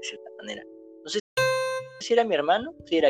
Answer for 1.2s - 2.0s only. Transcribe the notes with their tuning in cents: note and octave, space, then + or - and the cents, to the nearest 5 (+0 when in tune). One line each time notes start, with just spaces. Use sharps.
C5 -10